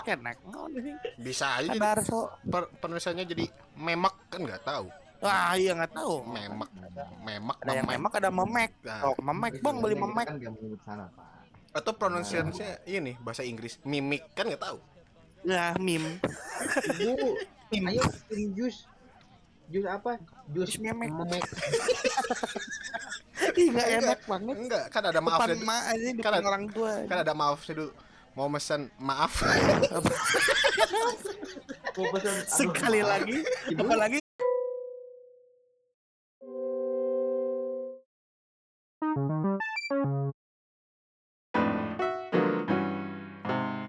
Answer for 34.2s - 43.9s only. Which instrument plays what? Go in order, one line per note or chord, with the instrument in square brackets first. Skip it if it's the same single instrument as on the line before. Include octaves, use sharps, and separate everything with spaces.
[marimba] B4 C5 B5
[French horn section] B3 G4 C5
[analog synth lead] D#4
C#3
D#3
G3
A5
D7
C#4
C#3
[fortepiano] G#1 F2 A2 D4 B4
F#4 E5
D3 F3 F#3 G#3 A#3 B3
G2 E3 C#4 F#4
G#2 C3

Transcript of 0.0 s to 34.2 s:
kan Bisa aja jadi so. per, penulisannya jadi memak kan nggak tahu. Wah iya nggak tahu. Memak, memak, Ada yang memek ada memek. Nah. Oh memek bang beli Kita memek. Kan nggak menyebut sana, Pak. Atau pronunciation-nya ini bahasa Inggris mimik kan nggak tahu. Ya mim. Ibu, ayo bikin jus. Jus apa? Jus memek. memek. Ih nggak enak banget. Enggak, kan ada Depan maafnya. mak aja Kan ada- orang tua. Kan ada maafnya dulu. Mau maaf. Pesan, aduh, Sekali maaf. lagi. Apalagi